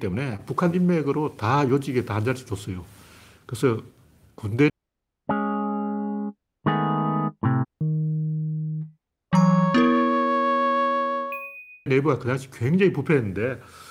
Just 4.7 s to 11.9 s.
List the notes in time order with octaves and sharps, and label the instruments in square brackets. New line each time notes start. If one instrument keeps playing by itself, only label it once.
[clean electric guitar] G#3 C#4
D#3 G#3 A3 B3 G#4
A2 C3
[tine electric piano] D#3
[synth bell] E3 F#3 A#5 [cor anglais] C#5
[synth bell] B3 E4 A#4
D#7